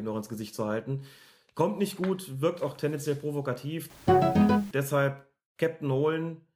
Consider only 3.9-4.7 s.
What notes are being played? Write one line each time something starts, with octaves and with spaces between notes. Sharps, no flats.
C#3 F#4 F#5
E4 E5
G#3 B3 D#4 D#5
B3 B4